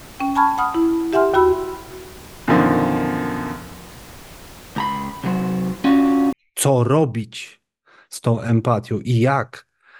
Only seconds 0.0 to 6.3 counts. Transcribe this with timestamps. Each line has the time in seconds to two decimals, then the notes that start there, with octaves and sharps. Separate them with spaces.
0.20 C#4 G5
0.35 G#5 A5 B5 C#6 F6 G#6
0.58 F#5 B5 D#6 F6
0.74 E4
1.13 G4 E5 F#5 G#5 C6 F6
1.34 D#2 F#4 B5 E6
2.48 F#2 B2 D3 D#3 F3
4.76 C#2 A#5 B5
5.24 C3 F#3 C5
5.84 C#4 D4 F4 F#4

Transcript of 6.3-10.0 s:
co robić z tą empatią i jak.